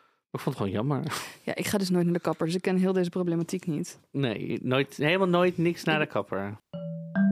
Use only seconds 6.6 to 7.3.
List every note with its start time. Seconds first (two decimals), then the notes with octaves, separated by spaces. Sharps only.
6.74 E3
7.16 G3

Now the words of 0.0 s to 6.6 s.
Maar ik vond het gewoon jammer. Ja, ik ga dus nooit naar de kapper, dus ik ken heel deze problematiek niet. Nee, nooit, helemaal nooit niks naar de kapper.